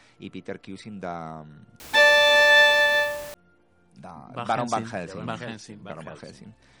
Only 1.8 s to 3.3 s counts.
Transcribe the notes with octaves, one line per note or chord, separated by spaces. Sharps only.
D5 A5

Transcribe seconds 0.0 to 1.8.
i Peter Cushing de,